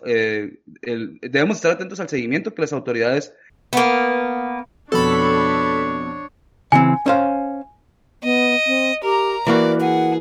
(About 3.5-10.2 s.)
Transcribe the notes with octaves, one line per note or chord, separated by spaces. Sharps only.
A#3 B3
F2 B2 D4 A4 C#5 B5
C#3 E3 C4 G#5
C#4 C5 F5
B3 D#5
C4
G4 A#4 A#5
E3 A#3 F#4 A#4 D5
G#4 F#5